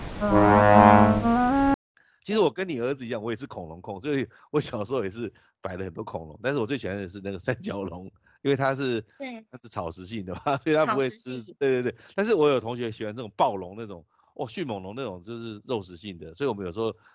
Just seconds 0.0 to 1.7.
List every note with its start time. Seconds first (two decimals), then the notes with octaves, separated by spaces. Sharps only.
0.21 G#3
0.31 G#2 G3
0.54 A3
0.63 G#3
0.73 A3
1.22 A#3
1.36 B3
1.51 C#4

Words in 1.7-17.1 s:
其实我跟你儿子一样，我也是恐龙控， 所以我小时候也是摆了很多恐龙，但是我最喜欢的是那个三角龙，因为它是对它是草食性的嘛， 所以它不会吃。对对对，但是我有同学喜欢这种暴龙那种，哦迅猛龙那种就是肉食性的，所以我们有时候